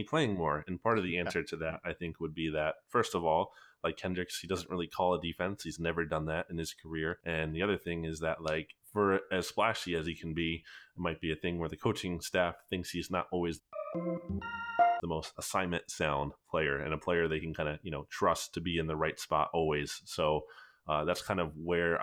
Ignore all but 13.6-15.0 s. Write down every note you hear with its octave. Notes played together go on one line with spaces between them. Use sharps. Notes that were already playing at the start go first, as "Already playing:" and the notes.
D5 D#5
F3 E4 C5
F2 G3
A#5 F6
F5